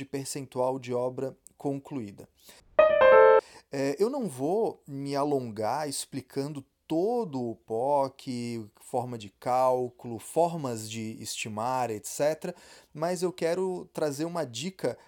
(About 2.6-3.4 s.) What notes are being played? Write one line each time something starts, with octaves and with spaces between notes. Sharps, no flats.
D#5
D5
C5
A4